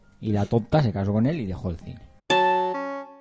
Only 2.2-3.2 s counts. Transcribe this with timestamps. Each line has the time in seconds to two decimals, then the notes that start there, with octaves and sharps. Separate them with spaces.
2.30 F#3 A5
2.74 C#4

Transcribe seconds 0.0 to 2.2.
Y la tonta se casó con él y dejó el cine.